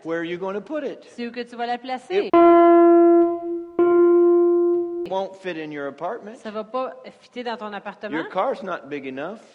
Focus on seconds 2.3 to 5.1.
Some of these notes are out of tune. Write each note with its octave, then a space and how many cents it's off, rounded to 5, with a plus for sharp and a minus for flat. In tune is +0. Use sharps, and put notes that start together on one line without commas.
F4 -40
F4 -10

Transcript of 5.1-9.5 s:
It won't fit in your apartment. Ça va pas fitter dans ton appartement? Your car's not big enough.